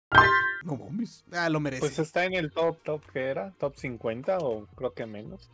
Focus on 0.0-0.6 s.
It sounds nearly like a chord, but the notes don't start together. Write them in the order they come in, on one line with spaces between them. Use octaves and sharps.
F6 G6 C6 A6 B6